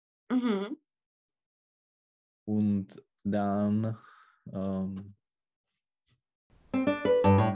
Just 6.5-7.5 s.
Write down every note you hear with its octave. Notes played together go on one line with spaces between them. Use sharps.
C4
D4
B4
G2
A2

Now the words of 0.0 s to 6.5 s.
Mhm. und dann ähm,